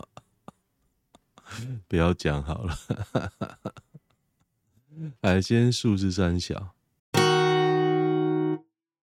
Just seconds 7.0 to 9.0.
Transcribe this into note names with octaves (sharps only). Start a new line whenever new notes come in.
D#3 F#4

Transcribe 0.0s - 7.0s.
不要讲好了。海鲜素是三小，